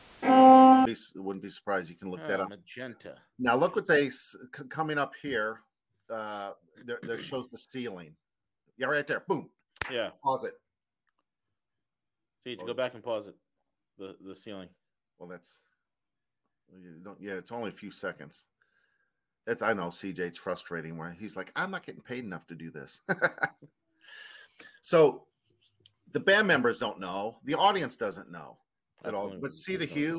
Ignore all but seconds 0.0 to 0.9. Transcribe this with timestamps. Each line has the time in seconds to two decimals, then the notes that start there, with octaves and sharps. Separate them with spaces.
0.23 C4